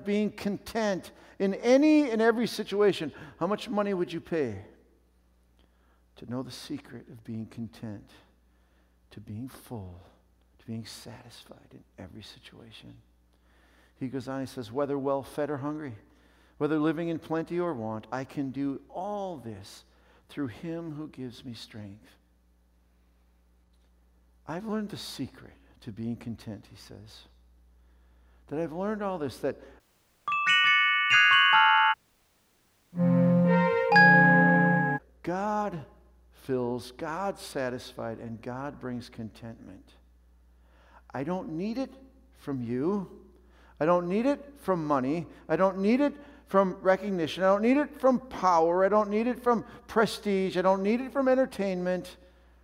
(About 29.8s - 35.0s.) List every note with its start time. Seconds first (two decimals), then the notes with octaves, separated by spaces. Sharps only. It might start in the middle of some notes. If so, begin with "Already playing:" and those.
30.28 D6 E7
30.47 F#6 A#6 C#7 D#7 E7 F#7
30.64 D6 A6 C#7
31.10 D#6 F#6 G#6 C7 D#7 F7
31.31 C#6 G6 F#7
31.53 A5 E6 F6
32.95 C3 F3
33.47 A#4 C5
33.92 D3 F3 C4 G#5 G#6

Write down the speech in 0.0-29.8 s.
being content in any and every situation. How much money would you pay to know the secret of being content, to being full, to being satisfied in every situation? He goes on, he says, whether well fed or hungry, whether living in plenty or want, I can do all this through him who gives me strength. I've learned the secret to being content, he says that I've learned all this that